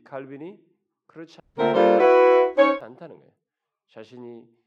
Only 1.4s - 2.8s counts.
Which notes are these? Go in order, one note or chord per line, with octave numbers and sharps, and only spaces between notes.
A#2 D3 A3 C4 A#4
G3 A#3 D4 F4 A4 C5
E4 F#4 B4
C#4 D#4 C5 C#5